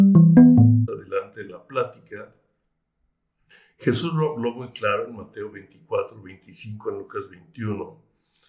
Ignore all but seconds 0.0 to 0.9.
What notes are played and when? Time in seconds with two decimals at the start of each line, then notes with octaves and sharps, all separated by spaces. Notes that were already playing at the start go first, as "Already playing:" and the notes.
Already playing: G3
0.15 E3
0.37 B3
0.58 A2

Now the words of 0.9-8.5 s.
adelante en la plática. Jesús lo habló muy claro en Mateo 24, 25, en Lucas 21